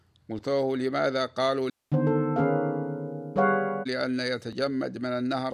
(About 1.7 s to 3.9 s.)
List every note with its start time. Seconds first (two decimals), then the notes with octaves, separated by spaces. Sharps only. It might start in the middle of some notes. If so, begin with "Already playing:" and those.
1.92 D3 D#3 B3 C5
2.07 A4
2.36 D#3 A#3 C#4 G#4 B4 F5
3.36 G3 G#4 B4 C#5 F5 F#5